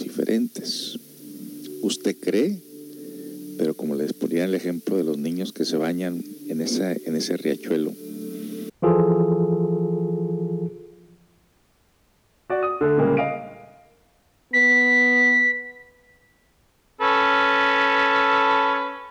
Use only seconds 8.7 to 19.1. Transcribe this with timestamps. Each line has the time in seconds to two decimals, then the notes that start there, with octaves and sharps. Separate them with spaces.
8.82 E3 F3 F4 G#4 A4
12.50 F#4 D5
12.63 D#6
12.81 D3 A3 A4
12.97 A#2 C#3 G3 G#3 A#3
13.17 D#5 F5 D7
14.53 B3 B6
17.01 C#4 A4 B4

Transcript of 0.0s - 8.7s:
diferentes. Usted cree, el ejemplo de los niños que se bañan en, en ese riachuelo,